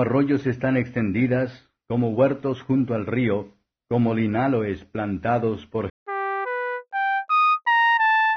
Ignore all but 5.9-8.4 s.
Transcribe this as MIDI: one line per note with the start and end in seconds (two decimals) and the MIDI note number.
6.08 6.42 67
6.46 6.78 71
6.94 7.20 79
7.30 7.54 87
7.67 7.95 82
7.99 8.34 81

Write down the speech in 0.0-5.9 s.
arroyos están extendidas, como huertos junto al río, como linaloes plantados por